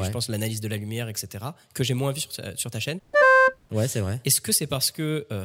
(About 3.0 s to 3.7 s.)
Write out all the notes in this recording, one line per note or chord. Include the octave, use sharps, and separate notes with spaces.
D5
C5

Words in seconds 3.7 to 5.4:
Ouais, c'est vrai. Est-ce que c'est parce que